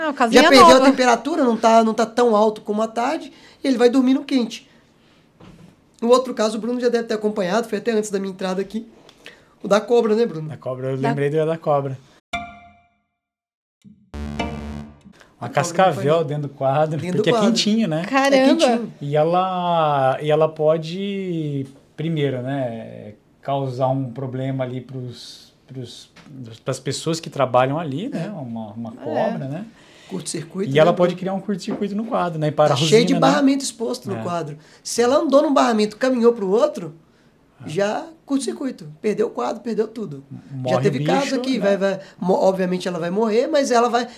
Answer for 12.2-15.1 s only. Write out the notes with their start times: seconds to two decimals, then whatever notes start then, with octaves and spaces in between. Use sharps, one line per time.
12.33 F5 D6
14.14 D2
14.40 A#3 D4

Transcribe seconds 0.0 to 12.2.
Ah, Já perdeu nova. a temperatura, não tá, não tá tão alto como à tarde, e ele vai dormir no quente. O outro caso, o Bruno já deve ter acompanhado, foi até antes da minha entrada aqui. O da cobra, né, Bruno? Da cobra, eu lembrei do da cobra.